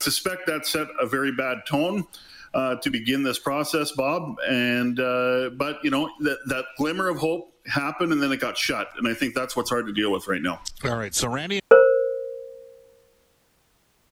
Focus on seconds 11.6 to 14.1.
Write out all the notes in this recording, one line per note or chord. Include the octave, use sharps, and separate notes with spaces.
A#4 C5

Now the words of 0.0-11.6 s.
suspect that set a very bad tone. Uh, to begin this process, Bob. And uh, but you know that that glimmer of hope happened, and then it got shut. And I think that's what's hard to deal with right now. All right. So Randy